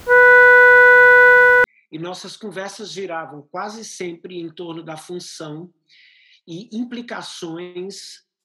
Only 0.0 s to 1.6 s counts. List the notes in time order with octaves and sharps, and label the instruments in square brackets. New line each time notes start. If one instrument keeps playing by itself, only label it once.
[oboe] B4